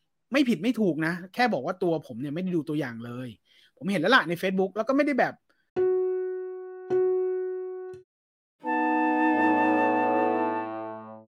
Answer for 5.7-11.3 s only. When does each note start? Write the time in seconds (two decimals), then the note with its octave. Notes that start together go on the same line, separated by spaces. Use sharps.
5.76 F#4
6.90 F#4
8.65 B3 D#4 A5
9.35 A2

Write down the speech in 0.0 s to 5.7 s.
ไม่ผิดไม่ถูกนะ แค่บอกว่าตัวผมเนี่ยไม่ได้ดูตัวอย่างเลย ผมเห็นแล้วล่ะใน Facebook แล้วก็ไม่ได้แบบ